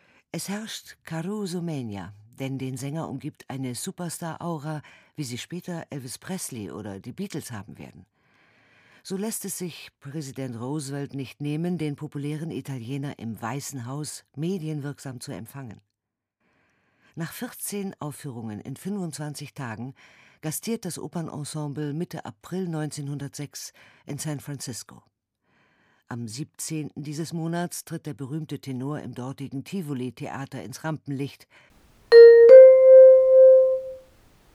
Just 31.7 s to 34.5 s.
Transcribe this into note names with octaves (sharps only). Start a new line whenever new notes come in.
A#4
C5